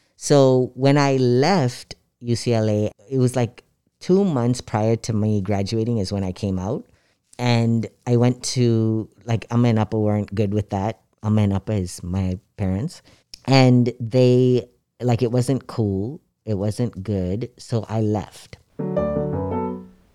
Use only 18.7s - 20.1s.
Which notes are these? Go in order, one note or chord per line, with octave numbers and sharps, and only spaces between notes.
D3 F#3
D2 D5
D3 F#3
F#2 B4
F#3 B3 A4